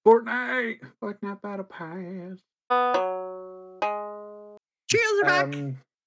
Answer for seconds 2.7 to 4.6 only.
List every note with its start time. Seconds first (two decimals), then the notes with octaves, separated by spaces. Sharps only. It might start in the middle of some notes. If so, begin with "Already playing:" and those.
Already playing: B3
2.94 F#3
3.82 G#3